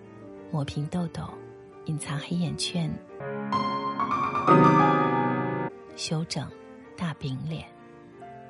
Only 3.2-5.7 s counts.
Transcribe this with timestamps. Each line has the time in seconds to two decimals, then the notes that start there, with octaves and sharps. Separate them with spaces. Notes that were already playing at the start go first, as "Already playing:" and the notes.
Already playing: C#3 G#3
3.52 C6
4.00 C#6
4.11 D6
4.24 D6
4.35 D6
4.47 C3 D#3 F#3 B3 D#6
4.64 D6
4.79 G#5